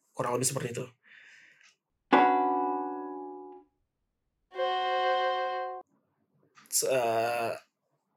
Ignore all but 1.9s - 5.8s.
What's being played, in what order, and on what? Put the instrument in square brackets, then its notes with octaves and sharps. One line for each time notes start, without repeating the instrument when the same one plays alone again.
[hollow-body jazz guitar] C#4 D4 F#4 B4
[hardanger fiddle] F#4 C5